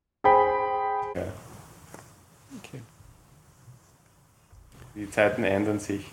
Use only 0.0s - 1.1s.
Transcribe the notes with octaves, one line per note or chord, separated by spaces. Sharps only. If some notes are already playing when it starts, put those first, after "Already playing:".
G#4 C5 G5 B5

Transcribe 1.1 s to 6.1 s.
Ja. Okay. Die Zeiten ändern sich.